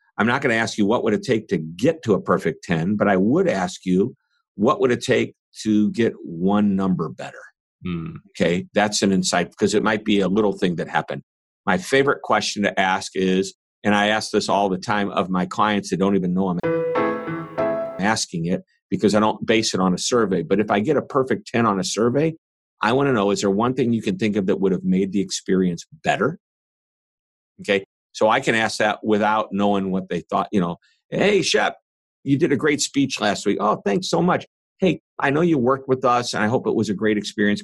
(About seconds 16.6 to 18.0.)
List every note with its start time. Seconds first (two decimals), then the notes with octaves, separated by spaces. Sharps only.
16.63 E3 B4
16.95 A3 C4 E4 G#4
17.27 E3
17.58 A3 C4 E4 G#4 E5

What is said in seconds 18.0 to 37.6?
asking it because I don't base it on a survey. But if I get a perfect 10 on a survey, I want to know is there one thing you can think of that would have made the experience better? Okay, so I can ask that without knowing what they thought. You know, hey, Shep, you did a great speech last week. Oh, thanks so much. Hey, I know you worked with us and I hope it was a great experience.